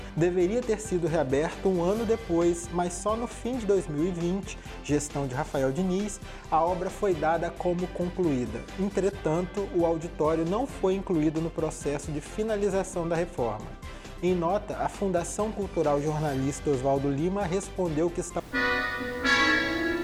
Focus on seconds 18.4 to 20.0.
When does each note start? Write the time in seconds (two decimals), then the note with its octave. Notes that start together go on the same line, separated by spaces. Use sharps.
18.53 C4 D4 F#4 B4 D#5
19.00 B3
19.22 C4 C#4 E4 A4 C#5
19.40 D#4
19.56 E4
19.75 F4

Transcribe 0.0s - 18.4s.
Deveria ter sido reaberto um ano depois, mas só no fim de 2020, gestão de Rafael Diniz, a obra foi dada como concluída. Entretanto, o auditório não foi incluído no processo de finalização da reforma. Em nota, a Fundação Cultural Jornalista Oswaldo Lima respondeu que está